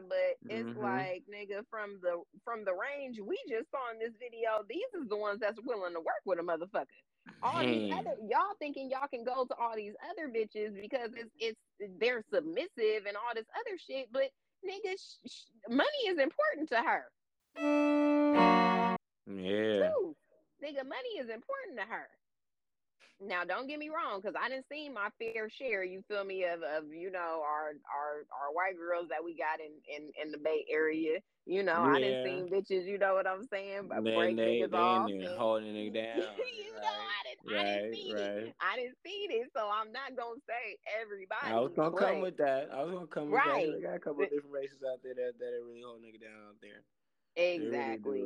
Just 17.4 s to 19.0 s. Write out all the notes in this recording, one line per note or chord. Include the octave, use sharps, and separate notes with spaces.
D4 E5
F#3 A#3 F#4